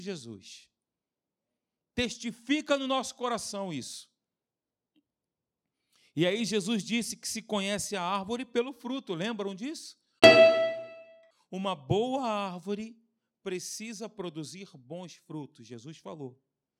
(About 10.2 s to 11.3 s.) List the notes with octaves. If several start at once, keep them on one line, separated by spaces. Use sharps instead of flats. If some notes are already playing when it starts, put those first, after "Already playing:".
E5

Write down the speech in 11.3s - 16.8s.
Uma boa árvore precisa produzir bons frutos, Jesus falou.